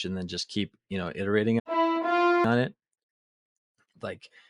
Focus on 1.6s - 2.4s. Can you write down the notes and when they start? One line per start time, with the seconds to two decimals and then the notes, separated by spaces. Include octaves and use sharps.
1.71 E4
2.07 F4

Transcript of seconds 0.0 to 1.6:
and then just keep you know iterating